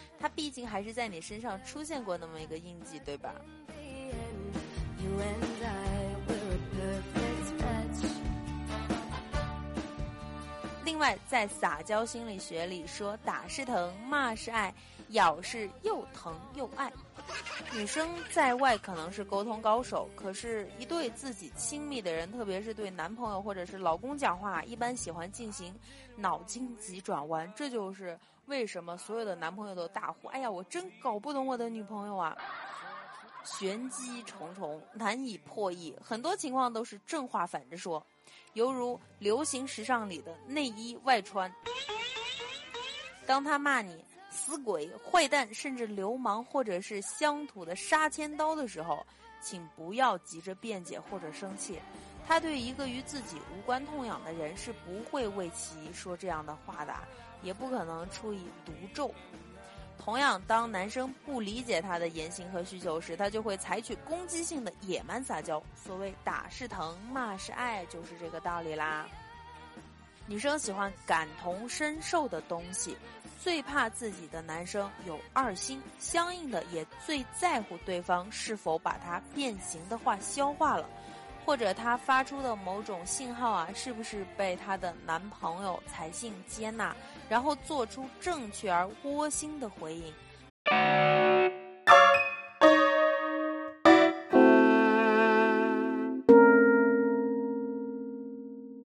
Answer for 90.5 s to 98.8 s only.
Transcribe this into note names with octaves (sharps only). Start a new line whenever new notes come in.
F#4 D5
C#5 F5 D6 E6 A6
D#7
D#4 C#5
E4 F#4 D5
A3 C4 E4 F#4
A3 C4 C#4 A#4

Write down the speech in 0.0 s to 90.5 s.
它毕竟还是在你身上出现过那么一个印记，对吧？另外，在撒娇心理学里说，打是疼，骂是爱，咬是又疼又爱。女生在外可能是沟通高手，可是，一对自己亲密的人，特别是对男朋友或者是老公讲话，一般喜欢进行脑筋急转弯。这就是为什么所有的男朋友都大呼：“哎呀，我真搞不懂我的女朋友啊！”玄机重重，难以破译，很多情况都是正话反着说。犹如流行时尚里的内衣外穿。当他骂你死鬼、坏蛋，甚至流氓或者是乡土的杀千刀的时候，请不要急着辩解或者生气。他对一个与自己无关痛痒的人是不会为其说这样的话的，也不可能出以毒咒。同样，当男生不理解他的言行和需求时，他就会采取攻击性的野蛮撒娇。所谓打是疼，骂是爱，就是这个道理啦。女生喜欢感同身受的东西，最怕自己的男生有二心，相应的也最在乎对方是否把他变形的话消化了。或者她发出的某种信号啊，是不是被她的男朋友才性接纳，然后做出正确而窝心的回应？